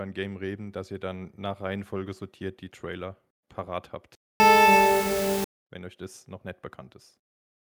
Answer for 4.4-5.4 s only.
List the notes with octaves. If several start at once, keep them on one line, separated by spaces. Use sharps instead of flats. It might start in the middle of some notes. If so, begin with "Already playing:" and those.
Already playing: G#3 A4
G3
G3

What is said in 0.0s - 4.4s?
ein Game reden, dass ihr dann nach Reihenfolge sortiert die Trailer parat habt,